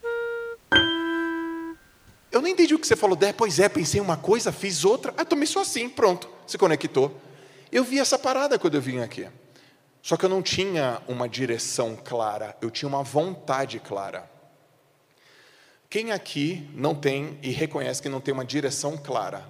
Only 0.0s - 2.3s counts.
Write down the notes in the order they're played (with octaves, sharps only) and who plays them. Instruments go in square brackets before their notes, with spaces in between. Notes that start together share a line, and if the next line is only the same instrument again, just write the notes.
[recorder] A#4
[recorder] E4 [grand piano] G6 G7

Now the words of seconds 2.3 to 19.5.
Eu não entendi o que você falou. É, pois é, pensei uma coisa, fiz outra. Ah, tomei só assim, pronto. Se conectou. Eu vi essa parada quando eu vim aqui. Só que eu não tinha uma direção clara, eu tinha uma vontade clara. Quem aqui não tem e reconhece que não tem uma direção clara?